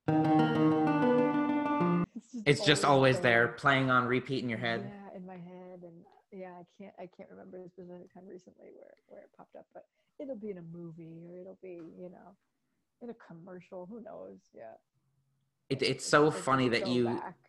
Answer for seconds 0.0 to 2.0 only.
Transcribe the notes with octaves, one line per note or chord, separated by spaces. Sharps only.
D#3
D#3
A#3
D#3
D#3
D4
B3
D4
D4
D4
D4
F3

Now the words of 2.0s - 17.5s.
It's just, It's just always there, playing on repeat in your head. Yeah, in my head, and yeah, I can't I can't remember this. specific time recently where where it popped up, but it'll be in a movie or it'll be you know in a commercial. Who knows? Yeah. It, it's so funny that you back.